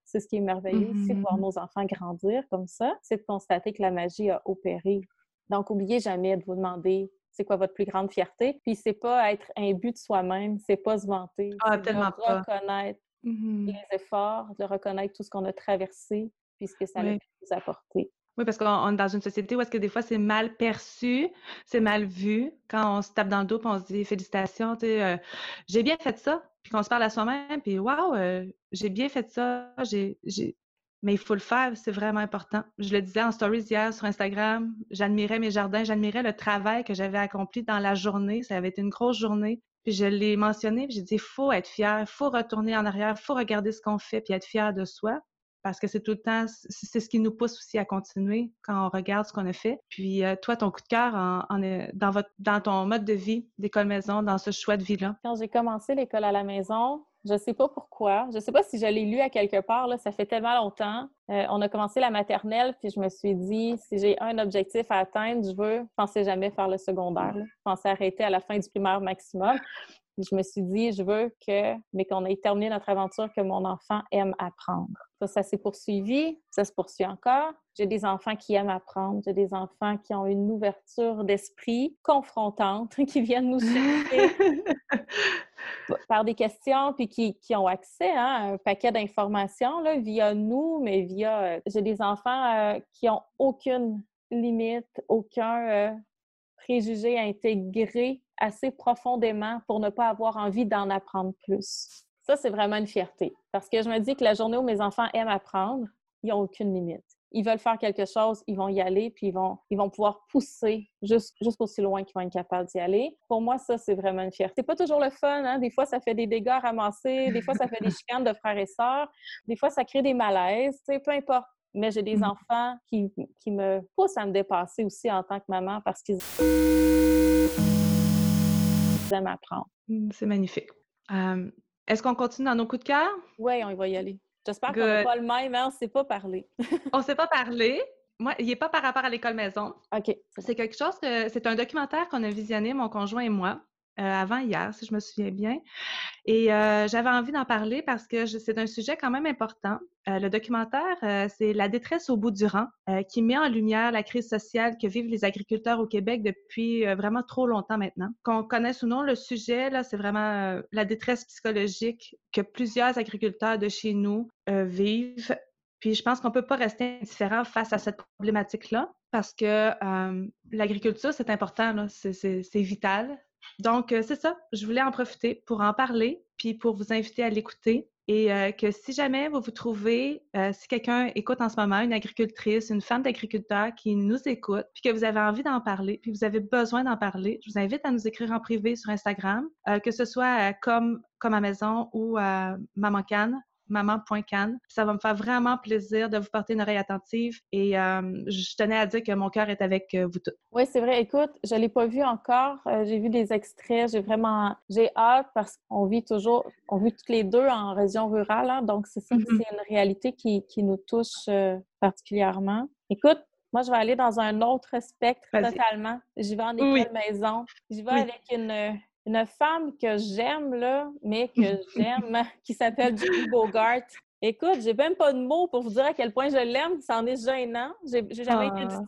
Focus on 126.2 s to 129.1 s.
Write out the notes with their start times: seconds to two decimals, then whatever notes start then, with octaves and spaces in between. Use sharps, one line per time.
126.39 C2 D#4 B4
127.58 G2 E3 G#3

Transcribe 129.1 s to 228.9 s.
aiment apprendre. Mmh, c'est magnifique. Est-ce qu'on continue dans nos coups de cœur? Oui, on va y aller. J'espère qu'on n'a pas le même, hein? on ne s'est pas parlé. on ne s'est pas parlé. Moi, il n'est pas par rapport à l'école maison. OK. C'est quelque chose que c'est un documentaire qu'on a visionné, mon conjoint et moi. Euh, avant hier, si je me souviens bien. Et euh, j'avais envie d'en parler parce que c'est un sujet quand même important. Euh, le documentaire, c'est La détresse au bout du rang, qui met en lumière la crise sociale que vivent les agriculteurs au Québec depuis vraiment trop longtemps maintenant. Qu'on connaisse ou non le sujet, c'est vraiment la détresse psychologique que plusieurs agriculteurs de chez nous vivent. Puis je pense qu'on peut pas rester indifférent face à cette problématique-là parce que l'agriculture, c'est important, c'est vital donc, euh, c'est ça. Je voulais en profiter pour en parler, puis pour vous inviter à l'écouter. Et euh, que si jamais vous vous trouvez, euh, si quelqu'un écoute en ce moment, une agricultrice, une femme d'agriculteur qui nous écoute, puis que vous avez envie d'en parler, puis vous avez besoin d'en parler, je vous invite à nous écrire en privé sur Instagram, que ce soit comme, comme à maison ou à Maman Cannes maman.can. Ça va me faire vraiment plaisir de vous porter une oreille attentive et euh, je tenais à dire que mon cœur est avec euh, vous toutes. Oui, c'est vrai. Écoute, je ne l'ai pas vu encore. Euh, j'ai vu des extraits. J'ai vraiment, j'ai hâte parce qu'on vit toujours, on vit toutes les deux en région rurale. Hein. donc, c'est ça, mm-hmm. c'est une réalité qui, qui nous touche particulièrement. Écoute, moi, je vais aller dans un autre spectre totalement. Je vais en école maison. Je vais avec une, une femme que j'aime, là, mais que j'aime, qui s'appelle Julie Bogart. Écoute, j'ai même pas de mots pour vous dire à quel point je l'aime. C'en est gênant. J'ai jamais été du ah.